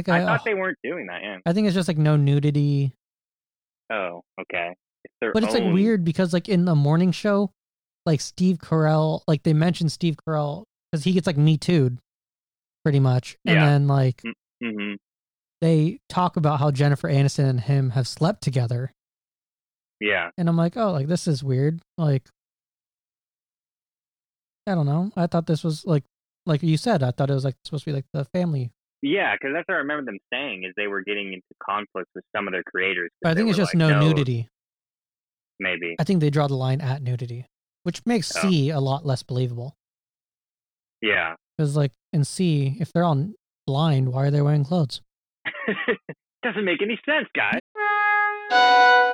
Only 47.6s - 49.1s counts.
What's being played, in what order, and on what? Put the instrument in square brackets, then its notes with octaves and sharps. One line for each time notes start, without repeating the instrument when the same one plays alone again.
[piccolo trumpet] G#4
[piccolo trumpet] B4 [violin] F#5